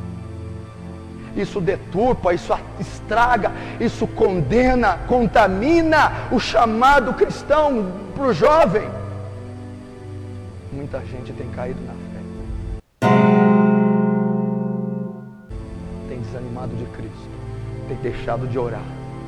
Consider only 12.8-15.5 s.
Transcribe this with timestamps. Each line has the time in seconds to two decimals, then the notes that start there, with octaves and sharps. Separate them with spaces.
13.02 C3 F#3 G#3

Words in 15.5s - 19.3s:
tem desanimado de Cristo, tem deixado de orar,